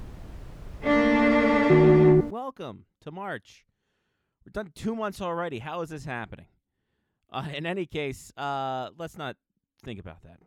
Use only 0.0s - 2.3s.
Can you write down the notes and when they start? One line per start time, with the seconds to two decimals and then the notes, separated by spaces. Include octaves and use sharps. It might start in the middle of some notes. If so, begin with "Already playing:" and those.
0.84 A3 A#3 D4
1.70 D#3 F#4